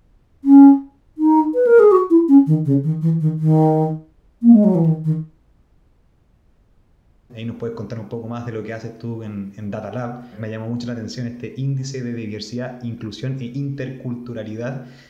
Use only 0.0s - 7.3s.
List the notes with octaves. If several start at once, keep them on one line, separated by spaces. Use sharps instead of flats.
C#4
D#4
B4
A#4
G#4
F#4
E4
C#4
D#3
C#3
D#3
E3
D#3
D#3
A#3
G#3
F#3
E3
D#3
D#3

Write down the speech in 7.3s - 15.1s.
Ahí nos puedes contar un poco más de lo que haces tú en, Data Lab. Me llamó mucho la atención este índice de diversidad, inclusión e interculturalidad